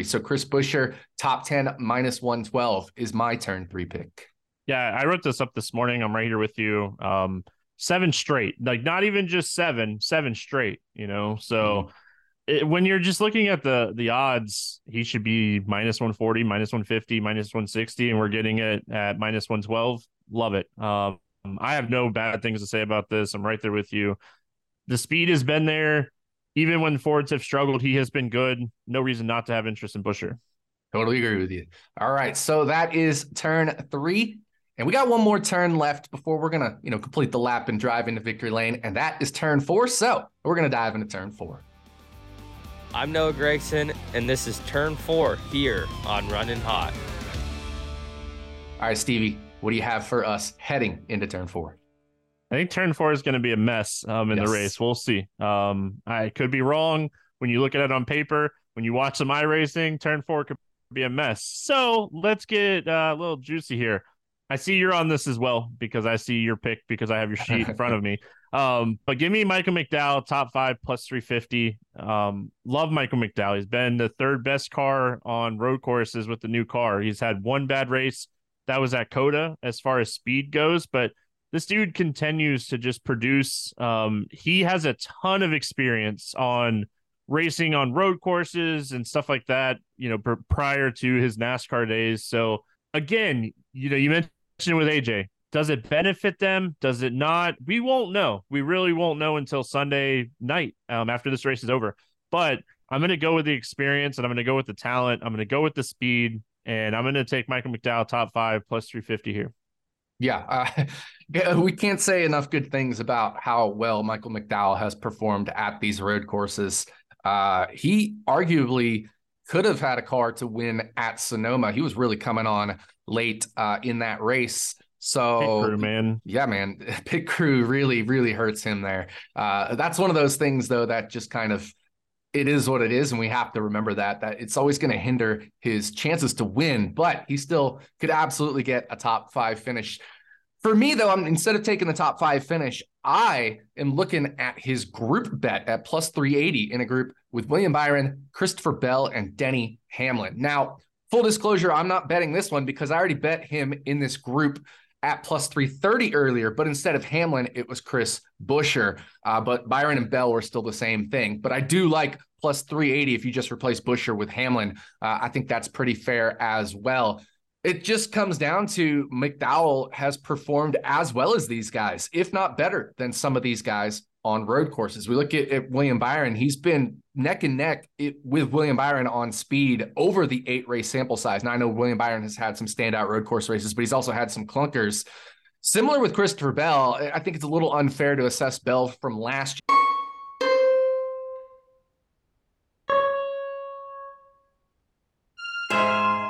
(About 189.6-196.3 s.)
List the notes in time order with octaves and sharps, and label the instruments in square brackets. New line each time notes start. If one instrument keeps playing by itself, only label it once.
[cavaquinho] C#6
C5
[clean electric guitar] C#5
[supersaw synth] F6
[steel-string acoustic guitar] G#2 [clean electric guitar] G#4 E5 [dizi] C6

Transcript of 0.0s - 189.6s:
So Chris Buescher, top 10 minus 112 is my turn three pick. Yeah, I wrote this up this morning. I'm right here with you. Um, seven straight, like not even just seven, seven straight, you know? So mm-hmm. it, when you're just looking at the, the odds, he should be minus 140, minus 150, minus 160, and we're getting it at minus 112. Love it. Um, I have no bad things to say about this. I'm right there with you. The speed has been there. Even when Fords have struggled, he has been good. No reason not to have interest in Buescher. Totally agree with you. All right. So that is turn three. And we got one more turn left before we're gonna, you know, complete the lap and drive into victory lane, and that is turn four. So we're gonna dive into turn four. I'm Noah Gragson, and this is turn four here on Running Hot. All right, Stevie, what do you have for us heading into turn four? I think turn four is going to be a mess um, in yes. the race. We'll see. Um, I could be wrong when you look at it on paper. When you watch some iRacing, turn four could be a mess. So let's get uh, a little juicy here. I see you're on this as well because I see your pick because I have your sheet in front of me. Um, but give me Michael McDowell, top five plus 350. Um, love Michael McDowell. He's been the third best car on road courses with the new car. He's had one bad race. That was at COTA as far as speed goes, but this dude continues to just produce. Um, he has a ton of experience on racing on road courses and stuff like that, you know, pr- prior to his NASCAR days. So again, you know, you mentioned with AJ. Does it benefit them? Does it not? We won't know. We really won't know until Sunday night um, after this race is over. But I'm going to go with the experience and I'm going to go with the talent. I'm going to go with the speed and I'm going to take Michael McDowell top five plus 350 here. Yeah, uh, we can't say enough good things about how well Michael McDowell has performed at these road courses. Uh, he arguably could have had a car to win at Sonoma. He was really coming on late uh, in that race. So, crew, man, yeah, man, pit crew really, really hurts him there. Uh, that's one of those things, though, that just kind of it is what it is, and we have to remember that that it's always going to hinder his chances to win. But he still could absolutely get a top five finish. For me, though, I'm instead of taking the top five finish, I am looking at his group bet at plus 380 in a group with William Byron, Christopher Bell, and Denny Hamlin. Now, full disclosure, I'm not betting this one because I already bet him in this group at plus 330 earlier, but instead of Hamlin, it was Chris Buescher. Uh, but Byron and Bell were still the same thing. But I do like plus 380 if you just replace Buescher with Hamlin. Uh, I think that's pretty fair as well it just comes down to McDowell has performed as well as these guys, if not better than some of these guys on road courses. We look at, at William Byron, he's been neck and neck with William Byron on speed over the eight race sample size. Now, I know William Byron has had some standout road course races, but he's also had some clunkers. Similar with Christopher Bell, I think it's a little unfair to assess Bell from last